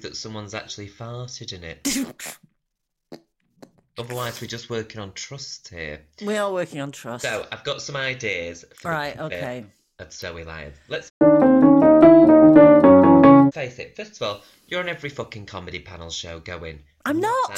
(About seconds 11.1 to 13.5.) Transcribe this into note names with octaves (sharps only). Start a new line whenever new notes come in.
D#3 D4
D#2 C4
D#3 C#4
D#2 D#4
D#3 E4
D#2
D#4
D#3
D4
D#2
F#2 C#4
E3 C#4
C#3 C#4